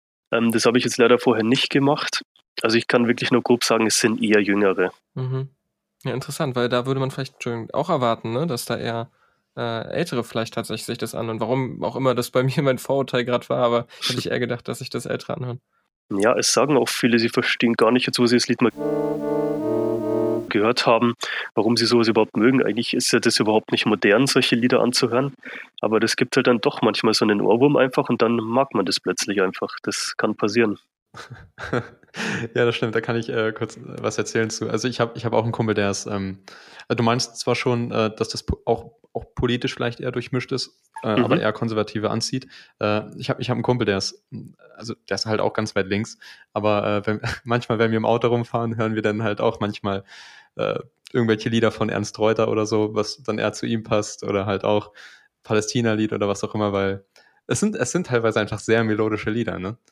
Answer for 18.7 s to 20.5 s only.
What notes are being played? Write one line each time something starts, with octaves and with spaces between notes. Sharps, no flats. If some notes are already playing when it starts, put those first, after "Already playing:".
D#3 A3 D4
D#3 A3 D4
A#2 A3 D#4
A#2 A3 D#4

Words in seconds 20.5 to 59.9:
gehört haben, warum sie sowas überhaupt mögen. Eigentlich ist ja das überhaupt nicht modern, solche Lieder anzuhören. Aber das gibt halt dann doch manchmal so einen Ohrwurm einfach und dann mag man das plötzlich einfach. Das kann passieren. Ja, das stimmt. Da kann ich äh, kurz was erzählen zu. Also ich habe ich hab auch einen Kumpel, der ist, ähm, also du meinst zwar schon, äh, dass das auch, auch politisch vielleicht eher durchmischt ist, äh, mhm. aber eher konservative anzieht. Äh, ich habe ich hab einen Kumpel, der ist, also der ist halt auch ganz weit links, aber äh, wenn, manchmal, wenn wir im Auto rumfahren, hören wir dann halt auch manchmal äh, irgendwelche Lieder von Ernst Reuter oder so, was dann eher zu ihm passt oder halt auch Palästina-Lied oder was auch immer, weil es sind, es sind teilweise einfach sehr melodische Lieder, ne?